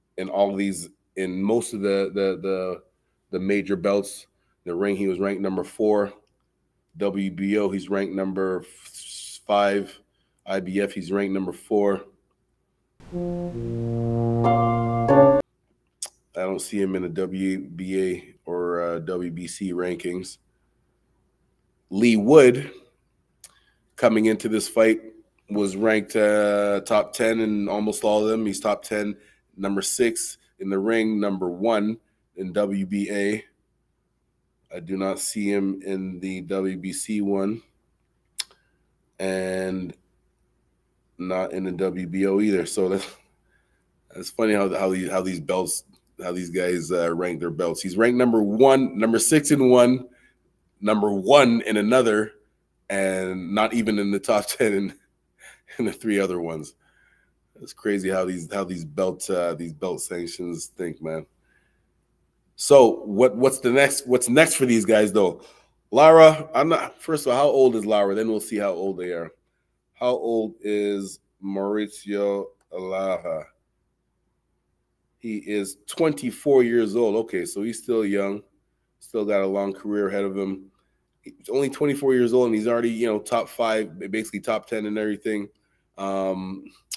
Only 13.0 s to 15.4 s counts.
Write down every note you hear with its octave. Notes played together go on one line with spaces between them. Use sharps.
F3
A#2
F5 C6 D6
C#3 D4 C#5